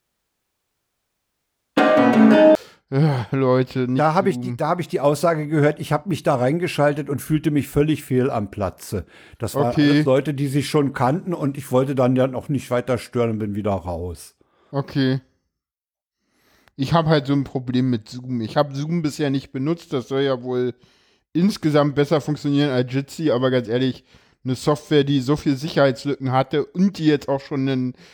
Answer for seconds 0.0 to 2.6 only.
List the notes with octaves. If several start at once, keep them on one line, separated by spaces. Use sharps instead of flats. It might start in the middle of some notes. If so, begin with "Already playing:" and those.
D4 A#4 C5 D#5 F#5
A#2 C#3 B3 C#4
C#3 G3 A3
G#3 D#4 A4